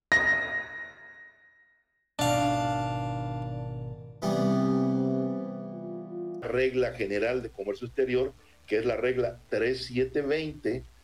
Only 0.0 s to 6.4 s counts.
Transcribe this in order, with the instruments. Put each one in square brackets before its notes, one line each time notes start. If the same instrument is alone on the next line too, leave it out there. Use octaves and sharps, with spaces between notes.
[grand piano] A#6
[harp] G#1 B2 [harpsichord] D4 F5
[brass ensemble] C3 [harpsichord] E3 G3 B3
[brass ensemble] F4